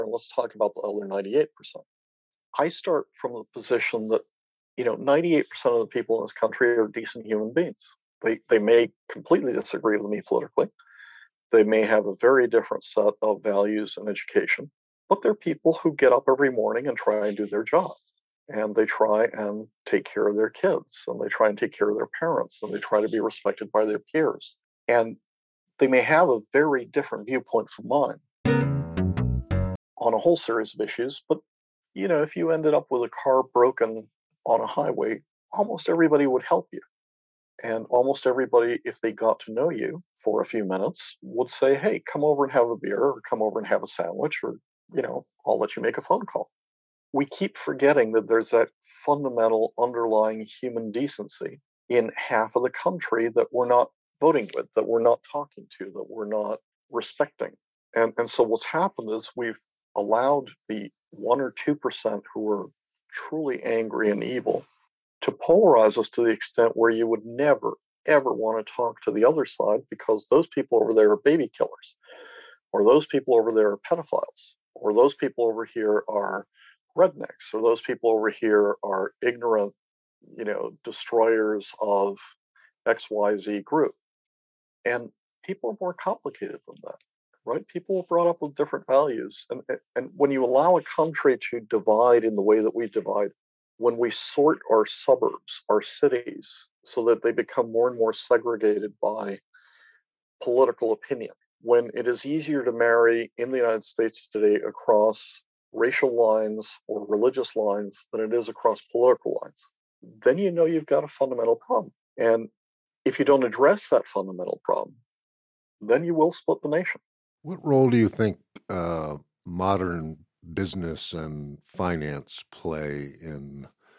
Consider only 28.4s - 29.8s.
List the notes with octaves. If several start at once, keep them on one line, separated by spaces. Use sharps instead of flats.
C#3 B3 A#4
E2
F#2
B1
F#1 F#2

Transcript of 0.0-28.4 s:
And let's talk about the other 98%. I start from the position that, you know, 98% of the people in this country are decent human beings. They, they may completely disagree with me politically. They may have a very different set of values and education but they're people who get up every morning and try and do their job. And they try and take care of their kids, and they try and take care of their parents, and they try to be respected by their peers. And they may have a very different viewpoint from mine